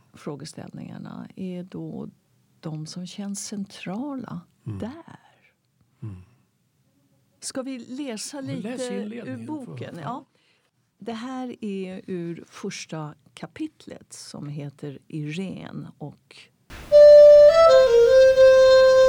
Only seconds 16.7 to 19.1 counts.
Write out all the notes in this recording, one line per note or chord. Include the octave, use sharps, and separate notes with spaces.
D5
E5
C5
A#4
C5
C5